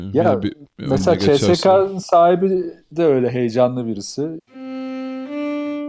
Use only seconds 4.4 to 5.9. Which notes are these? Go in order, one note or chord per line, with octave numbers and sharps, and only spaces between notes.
C4
D4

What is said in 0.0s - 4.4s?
Ya, bir Mesela. CSK'nın sahibi de öyle heyecanlı birisi.